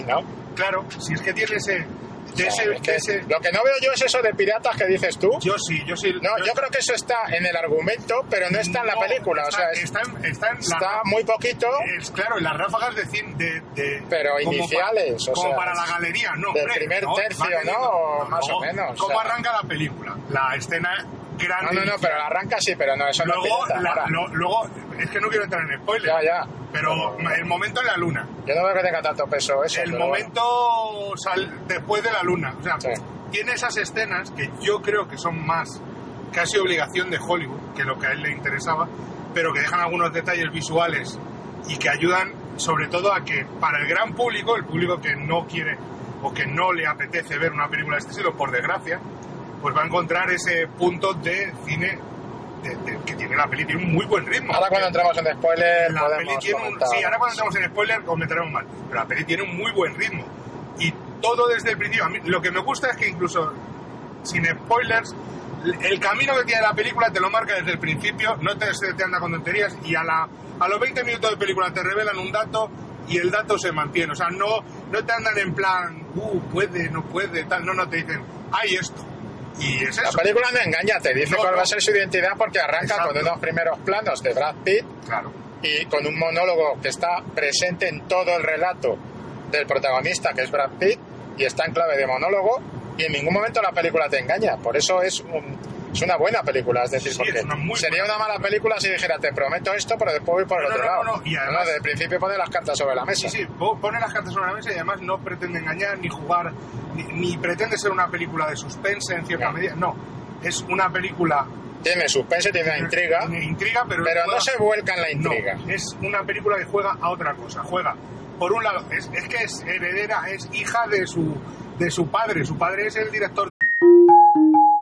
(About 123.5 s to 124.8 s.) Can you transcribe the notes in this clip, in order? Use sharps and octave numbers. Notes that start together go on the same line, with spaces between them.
A#6
F4
G#5
D#4
G#5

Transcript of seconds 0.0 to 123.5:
¿no? Claro, si es que tiene ese. De ese, Es que de ese- Lo que no veo yo es eso de piratas que dices tú. yo sí, yo sí. No, yo creo que eso está en el argumento, pero no está en la película. Está, o sea, es- está en, está en la- está muy poquito. Es claro, en las ráfagas de cine. De, de- Pero como iniciales, pa- o como sea, para la galería, no. del hombre, primer no, tercio, ¿no? Más o menos, ¿Cómo o sea. arranca la película? La escena No, no, no, pero la arranca sí, pero no, eso no Luego, es pirata. la- lo- luego, es que no quiero entrar en spoiler. Ya, ya. Pero el momento en la luna. Yo no veo que tenga tanto peso eso. el momento sal- después de la luna. O sea, Sí. tiene esas escenas que yo creo que son más casi obligación de Hollywood que lo que a él le interesaba, pero que dejan algunos detalles visuales y que ayudan sobre todo a que para el gran público, el público que no quiere o que no le apetece ver una película de este estilo, por desgracia, pues va a encontrar ese punto de cine de- de- que tiene la peli, tiene un muy buen ritmo. Ahora cuando entramos en spoiler La peli tiene un, sí, ahora cuando estamos en spoiler os meteremos mal. Pero la peli tiene un muy buen ritmo. Y todo desde el principio. A mí, lo que me gusta es que incluso sin spoilers, el camino que tiene la película te lo marca desde el principio, no te, te anda con tonterías y a, la, a los 20 minutos de película te revelan un dato y el dato se mantiene. O sea, no, no te andan en plan, uh, puede, no puede, tal. No, no, te dicen, hay esto. Y es La eso. película no engaña, te dice No, cuál no. va a ser su identidad porque arranca Exacto. con unos primeros planos de Brad Pitt Claro. y con un monólogo que está presente en todo el relato del protagonista, que es Brad Pitt, y está en clave de monólogo, y en ningún momento la película te engaña. Por eso es, un- es una buena película, es decir, Sí, porque es una muy sería una mala película si dijera, te prometo esto, pero después voy por el No, otro no, lado. no, no, y además- desde el principio pone las cartas sobre la mesa. Sí, sí, po- pone las cartas sobre la mesa y además no pretende engañar ni jugar, ni, ni pretende ser una película de suspense en cierta medida. No, es una película. Tiene suspense, tiene intriga, tiene intriga, pero, pero no se vuelca en la No, intriga. es una película que juega a otra cosa. Juega, por un lado, es, es que es heredera, es hija de su, de su padre. Su padre es el director